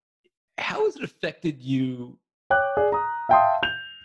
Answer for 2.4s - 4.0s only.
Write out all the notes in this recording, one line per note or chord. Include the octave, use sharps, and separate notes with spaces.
C#5 G5 D6 F#6
G#4 D5
A#5 D#6
E5 F5 G5 A5 C6 D#6
G6 F7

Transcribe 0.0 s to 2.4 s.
how has it affected you